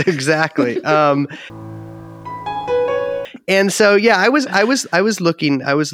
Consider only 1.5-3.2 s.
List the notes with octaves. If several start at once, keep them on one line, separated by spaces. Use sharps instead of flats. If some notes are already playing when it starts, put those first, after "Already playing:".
Already playing: A1 A2 E3
B5
G#5
B4
C#5